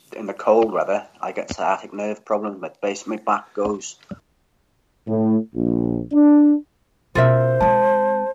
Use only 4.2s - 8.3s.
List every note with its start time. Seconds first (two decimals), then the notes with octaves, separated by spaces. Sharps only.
5.06 A2
5.54 A#1
6.12 D4
7.15 B2 C#4 F4 A#4 C5 E5
7.61 G#3 C4 A5